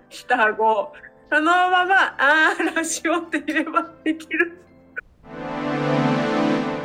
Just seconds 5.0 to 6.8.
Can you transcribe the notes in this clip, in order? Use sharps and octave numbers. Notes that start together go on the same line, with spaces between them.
D3 E3 A3 B3 C4 D4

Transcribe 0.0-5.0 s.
下顎。そのまま、あーらしよって言えばできる。